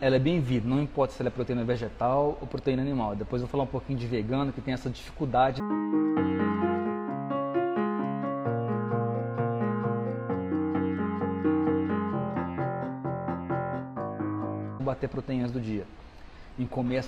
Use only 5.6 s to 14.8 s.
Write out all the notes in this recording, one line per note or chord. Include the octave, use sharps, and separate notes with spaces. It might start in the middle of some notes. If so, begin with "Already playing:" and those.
Already playing: G#3
D#4
D#3
F#2
G#3
F4
G#3
C#3
C#4
F4
G#3
C#3
C#4
A#2
G#3
A#2
C4
A#2
G#3
A#2
C4
F#2
D#3
F#2
G#3
F#2
D#3
F#2
G#3
F1
F2
F1
C3
F1
F2
F1
C3
G#1
G#2
G#1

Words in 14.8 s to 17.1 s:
em bater proteínas do dia. Em comer as